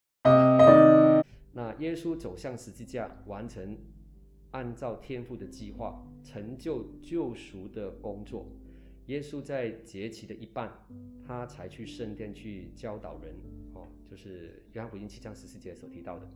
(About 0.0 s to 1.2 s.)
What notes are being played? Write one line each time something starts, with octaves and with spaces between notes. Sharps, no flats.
C3 D#5
D#5
D#3 D5